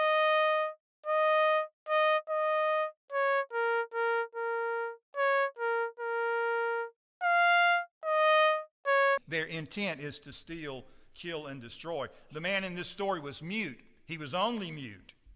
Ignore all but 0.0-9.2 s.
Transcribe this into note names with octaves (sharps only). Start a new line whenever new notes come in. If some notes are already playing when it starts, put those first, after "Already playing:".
Already playing: D#5
D#5
D#5
D#5
C#5
A#4
A#4
A#4
C#5
A#4
A#4
F5
D#5
C#5